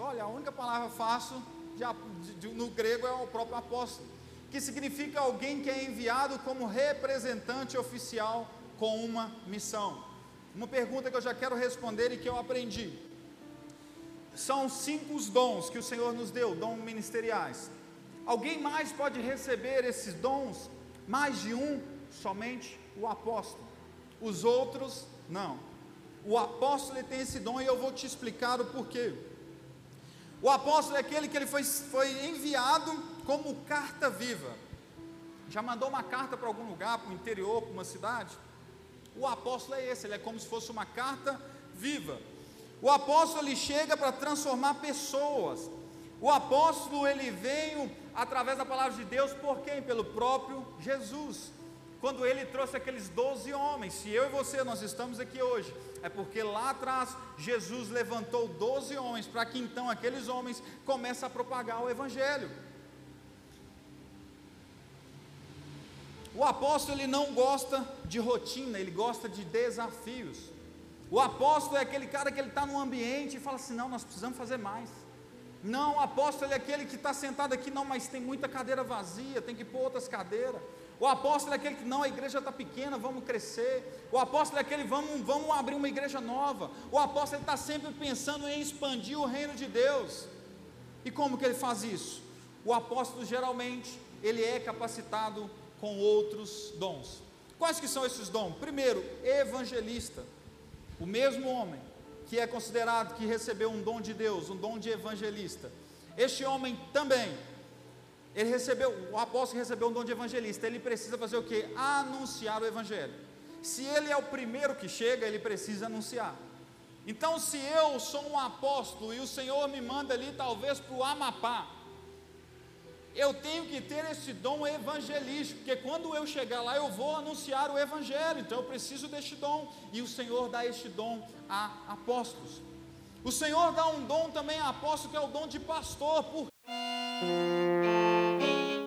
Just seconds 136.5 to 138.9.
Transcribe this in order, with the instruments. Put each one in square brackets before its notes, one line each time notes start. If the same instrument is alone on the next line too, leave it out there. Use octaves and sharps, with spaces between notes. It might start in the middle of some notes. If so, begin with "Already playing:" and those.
[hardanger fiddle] B3 F5
[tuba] F3
[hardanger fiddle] A3
G#3 C#4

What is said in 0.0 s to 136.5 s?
Olha, a única palavra fácil de, de, no grego é o próprio apóstolo, que significa alguém que é enviado como representante oficial com uma missão. Uma pergunta que eu já quero responder e que eu aprendi. São cinco os dons que o Senhor nos deu, dons ministeriais. Alguém mais pode receber esses dons? Mais de um? Somente o apóstolo. Os outros, não. O apóstolo tem esse dom e eu vou te explicar o porquê. O apóstolo é aquele que ele foi, foi enviado como carta viva. Já mandou uma carta para algum lugar, para o interior, para uma cidade? O apóstolo é esse, ele é como se fosse uma carta viva. O apóstolo ele chega para transformar pessoas. O apóstolo ele veio através da palavra de Deus por quem? Pelo próprio Jesus. Quando ele trouxe aqueles doze homens. Se eu e você nós estamos aqui hoje, é porque lá atrás Jesus levantou doze homens para que então aqueles homens comecem a propagar o Evangelho. O apóstolo ele não gosta de rotina, ele gosta de desafios. O apóstolo é aquele cara que ele está no ambiente e fala assim: não, nós precisamos fazer mais. Não, o apóstolo é aquele que está sentado aqui, não, mas tem muita cadeira vazia, tem que pôr outras cadeiras. O apóstolo é aquele que não, a igreja está pequena, vamos crescer. O apóstolo é aquele, vamos, vamos abrir uma igreja nova. O apóstolo está sempre pensando em expandir o reino de Deus. E como que ele faz isso? O apóstolo geralmente ele é capacitado com outros dons. Quais que são esses dons? Primeiro, evangelista. O mesmo homem que é considerado que recebeu um dom de Deus, um dom de evangelista. Este homem também ele recebeu, o apóstolo recebeu um dom de evangelista, ele precisa fazer o que? Anunciar o evangelho. Se ele é o primeiro que chega, ele precisa anunciar. Então, se eu sou um apóstolo e o Senhor me manda ali, talvez para o Amapá, eu tenho que ter esse dom evangelístico, porque quando eu chegar lá, eu vou anunciar o evangelho, então eu preciso deste dom, e o Senhor dá este dom a apóstolos. O Senhor dá um dom também a apóstolo, que é o dom de pastor, por